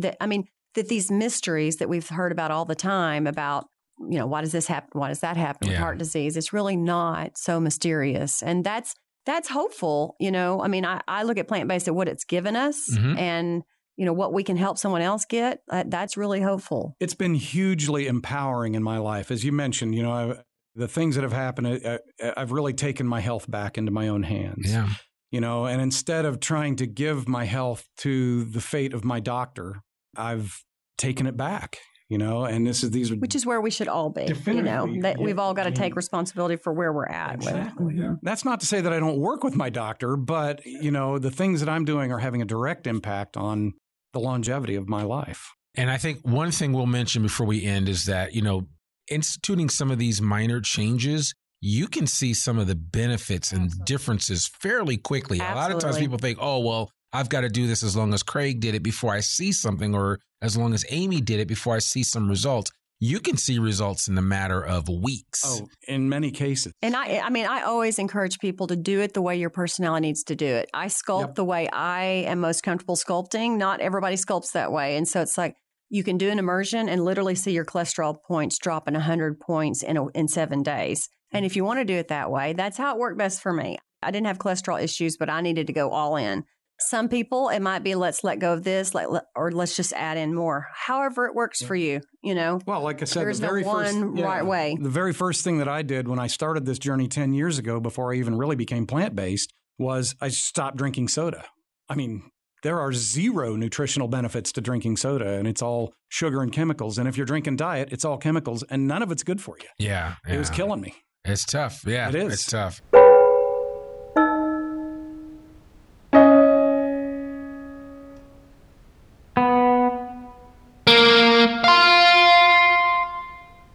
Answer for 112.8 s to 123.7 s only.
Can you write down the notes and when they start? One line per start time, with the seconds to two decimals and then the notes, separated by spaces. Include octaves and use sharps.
112.93 G#4 B4 C#5 F#5 G5 B5
114.16 D#4 D#5 E6
116.13 C#4 D#5
119.37 B3
120.87 A#3
121.64 F5 C6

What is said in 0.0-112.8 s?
That I mean, that these mysteries that we've heard about all the time about you know why does this happen? Why does that happen with heart disease? It's really not so mysterious, and that's that's hopeful. You know, I mean, I, I look at plant based at what it's given us, Mhm. and you know what we can help someone else get. Uh, that's really hopeful. it's been hugely empowering in my life, as you mentioned. You know, I, the things that have happened, I, I- I've really taken my health back into my own hands. yeah. you know and instead of trying to give my health to the fate of my doctor i've taken it back you know, and this is these are which is where we should all be. You know, that we've all got to take responsibility for where we're at. Exactly. Yeah. That's not to say that I don't work with my doctor, but you know, the things that I'm doing are having a direct impact on the longevity of my life. And I think one thing we'll mention before we end is that, you know, instituting some of these minor changes, you can see some of the benefits and differences fairly quickly. Absolutely. A lot of times people think, oh, well, I've got to do this as long as Craig did it before I see something, or as long as Amy did it before I see some results. You can see results in the matter of weeks. Oh, in many cases. And I, I mean, I always encourage people to do it the way your personality needs to do it. I sculpt yep. the way I am most comfortable sculpting. Not everybody sculpts that way. And so it's like, you can do an immersion and literally see your cholesterol points drop in 100 points in, a, in seven days. And if you want to do it that way, that's how it worked best for me. I didn't have cholesterol issues, but I needed to go all in. Some people, it might be let's let go of this, let, or let's just add in more. However, it works for you, you know. Well, like I said, there's the very no first, one yeah, right way. The very first thing that I did when I started this journey 10 years ago, before I even really became plant based, was I stopped drinking soda. I mean, there are zero nutritional benefits to drinking soda and it's all sugar and chemicals. And if you're drinking diet, it's all chemicals and none of it's good for you. Yeah. yeah. It was killing me. It's tough. Yeah. It is. It's tough.